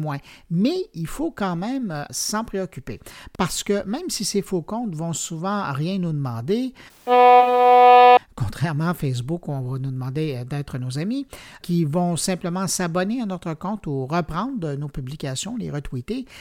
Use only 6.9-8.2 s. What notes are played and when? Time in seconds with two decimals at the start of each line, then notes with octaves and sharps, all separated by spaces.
7.08 B3
7.43 B3